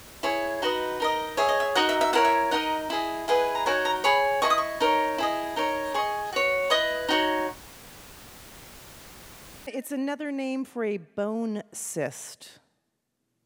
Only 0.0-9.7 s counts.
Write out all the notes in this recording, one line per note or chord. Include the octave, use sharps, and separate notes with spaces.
E4 G#4 C#5
D#4 F#4 B4 D#5
D#4 A#4 D#5
G#4 C#5 E5
D#5
E5
D#4 F#4 A#4 D#5 F#5
E5
E5
E4 A#4 C#5 F#5
E5
D#4 A#4 D#5 F#5
E4 G#4 D#5
E4 G#4 B4 D#5 F#5
A#5
D#4 F#4 A#4 C#5 G#5
A#5
G#4 C#5 B5
E4 G#4 D#5 C#6
D#6
C#6
D#4 A#4 C#5
E4 G#4 D#5
D#4 A#4 C#5
G#4 D#5 C#6
F#4 C#5
E4 B4 D#5 D#6
D#4 F#4 C#5